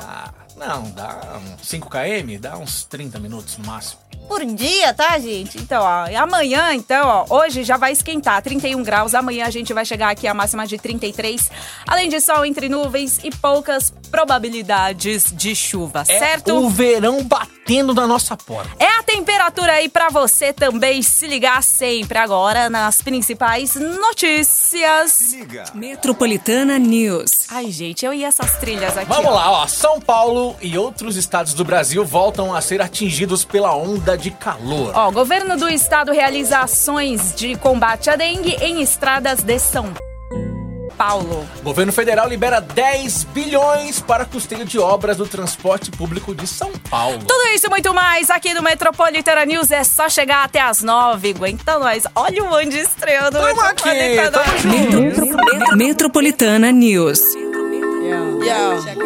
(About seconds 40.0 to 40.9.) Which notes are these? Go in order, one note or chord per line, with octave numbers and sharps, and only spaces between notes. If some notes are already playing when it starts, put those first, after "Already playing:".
Already playing: A1 C5
A2 F3 G#3 B3 B4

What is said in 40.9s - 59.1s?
Paulo. O governo federal libera 10 bilhões para custeio de obras do transporte público de São Paulo. Tudo isso e muito mais aqui no Metropolitana News. É só chegar até as nove. Aguenta nós. Olha o Andy estreando. Tamo aqui, Metropolitana tamo. Metro- Metropolitana News. Yo,